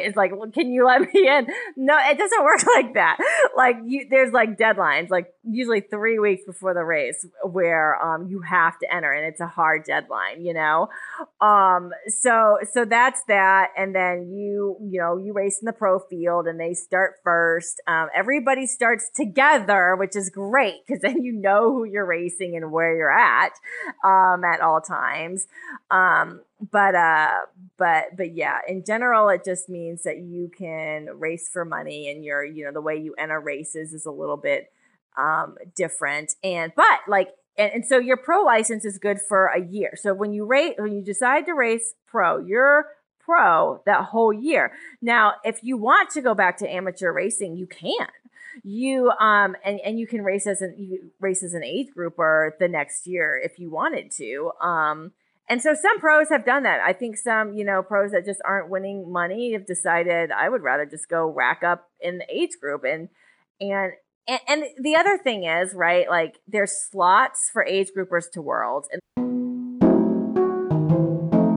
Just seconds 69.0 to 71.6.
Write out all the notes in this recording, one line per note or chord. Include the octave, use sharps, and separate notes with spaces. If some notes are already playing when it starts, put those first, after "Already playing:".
B3
F#3 G3 A3 C4 D#4 E4
F#4
D#3
E3 C5
F3 A3 C4 D#4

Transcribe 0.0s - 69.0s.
It's like, well, can you let me in? No, it doesn't work like that. Like you, there's like deadlines, like usually three weeks before the race, where um you have to enter, and it's a hard deadline. You know, um so so that's that, and then you you know you race in the pro field and they start first um, everybody starts together which is great because then you know who you're racing and where you're at um, at all times. Um, but uh but but yeah in general it just means that you can race for money and you're you know the way you enter races is a little bit um different. And but like and, and so your pro license is good for a year. So when you rate when you decide to race pro you're pro that whole year. Now, if you want to go back to amateur racing, you can. You um and, and you can race as an you race as an age grouper the next year if you wanted to. Um and so some pros have done that. I think some, you know, pros that just aren't winning money have decided I would rather just go rack up in the age group and and and, the other thing is, right, like there's slots for age groupers to worlds and